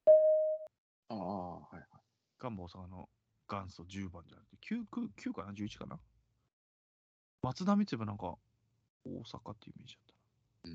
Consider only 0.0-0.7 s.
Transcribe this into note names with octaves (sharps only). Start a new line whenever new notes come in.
D#5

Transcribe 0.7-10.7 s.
ああ、はいはい。ガンバ大阪の 元祖10番じゃなくて、9, 9, 9かな ?11 かな？松並って言えばなんか、大阪っていうイメージだったな。